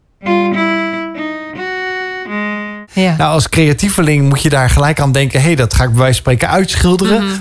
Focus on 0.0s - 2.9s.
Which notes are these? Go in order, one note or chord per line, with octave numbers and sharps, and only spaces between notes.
G3 F4
E4
D#4
F#4
G#3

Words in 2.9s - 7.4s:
Ja. Nou, als creatieveling moet je daar gelijk aan denken: hé, hey, dat ga ik bij wijze van spreken uitschilderen. Mm -hmm.